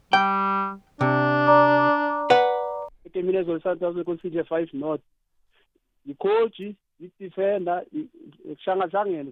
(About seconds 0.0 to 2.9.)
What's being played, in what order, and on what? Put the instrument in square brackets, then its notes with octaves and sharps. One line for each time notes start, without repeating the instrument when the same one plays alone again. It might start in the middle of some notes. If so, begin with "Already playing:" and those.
[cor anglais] G3 [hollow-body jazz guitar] G5
[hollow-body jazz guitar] C3 [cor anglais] D4
[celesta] D5 A#5 D6
[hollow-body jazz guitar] B4 F#5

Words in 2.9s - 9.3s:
egemini ezolo santos consider five not ikhoji i-defender kuhlangahlangene